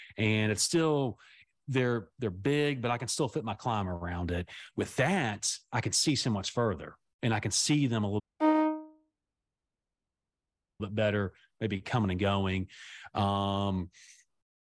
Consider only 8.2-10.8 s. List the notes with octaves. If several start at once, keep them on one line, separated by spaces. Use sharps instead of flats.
D#4